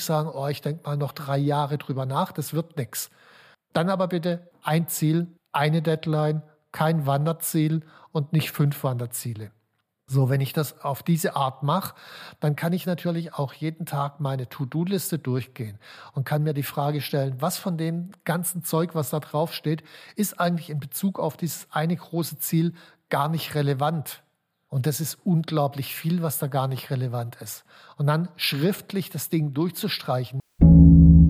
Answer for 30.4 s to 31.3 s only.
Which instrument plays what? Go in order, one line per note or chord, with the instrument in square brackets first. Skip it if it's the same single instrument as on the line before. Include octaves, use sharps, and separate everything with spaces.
[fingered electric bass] F1 D2 E3 C#4